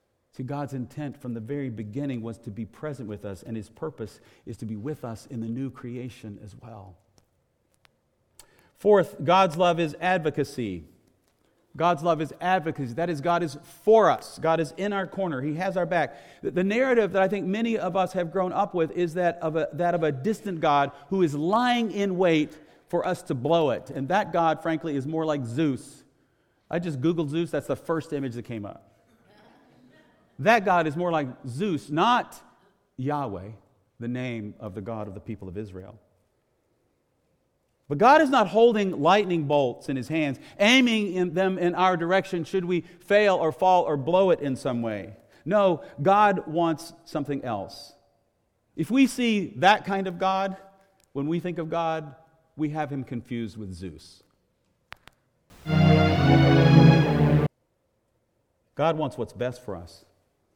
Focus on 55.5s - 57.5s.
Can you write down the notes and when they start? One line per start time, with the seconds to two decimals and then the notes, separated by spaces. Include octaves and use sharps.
55.64 F#2 D#3 F5
56.07 E2 C#3 E3 F#5
56.50 D#2 C#3 E3 G#5
56.92 D#2 D3